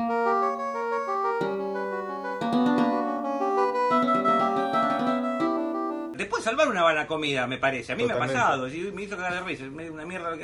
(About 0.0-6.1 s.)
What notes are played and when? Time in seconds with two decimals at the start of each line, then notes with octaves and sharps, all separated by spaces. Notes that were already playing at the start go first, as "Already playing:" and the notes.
Already playing: A#3
0.09 A#4
0.25 G4
0.42 C#5
0.58 C#5
0.74 A#4
0.91 C#5
1.07 G4
1.24 A#4
1.41 G3 C#4
1.58 C#4
1.75 B4
1.91 F#4
2.08 C#4
2.23 B4
2.40 A#3 C#4
2.53 B3
2.58 F#4
2.66 D4
2.74 A#3 B4
2.91 F#4
3.06 C#4
3.23 C#4
3.40 G4
3.57 B4
3.74 B4
3.91 B3 E5
4.02 C#4 E5
4.15 G3
4.24 A#3 E5
4.39 A#3 G4
4.56 C#4 G5
4.73 A#3 E5
4.82 D4
4.89 C#4 G5
4.99 B3
5.06 C#4 E5
5.23 E5
5.39 E4 G4
5.56 D4
5.73 G4
5.89 D4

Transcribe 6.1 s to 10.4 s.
te puede salvar una mala comida, me parece. A mí Totalmente. me ha pasado, sí, me hizo cagar de risa, es medio una mierda lo que